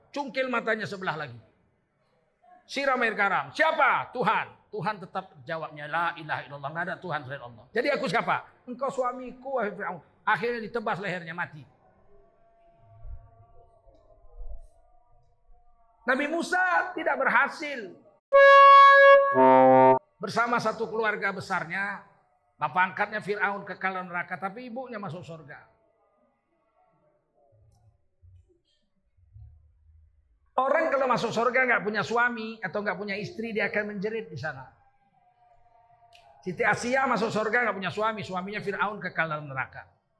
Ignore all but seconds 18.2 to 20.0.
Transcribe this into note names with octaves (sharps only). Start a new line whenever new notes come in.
C#5
C3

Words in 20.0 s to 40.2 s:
bersama satu keluarga besarnya Bapak angkatnya Fir'aun ke dalam neraka, tapi ibunya masuk surga. Orang kalau masuk surga nggak punya suami atau nggak punya istri, dia akan menjerit di sana. Siti Asia masuk surga nggak punya suami, suaminya Fir'aun ke dalam neraka.